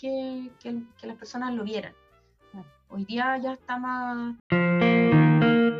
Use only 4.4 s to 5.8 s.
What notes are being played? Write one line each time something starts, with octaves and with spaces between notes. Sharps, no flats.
F3
A#3
D#3
A#3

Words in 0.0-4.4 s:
que, que- que las personas lo vieran. Hoy día ya está más